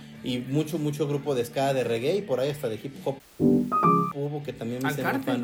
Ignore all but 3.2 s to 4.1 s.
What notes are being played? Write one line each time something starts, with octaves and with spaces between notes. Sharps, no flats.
D#2 D3 G3 B3
D#6
C#3 F3 G#3 D6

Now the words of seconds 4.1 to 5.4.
hubo que también me Al fan.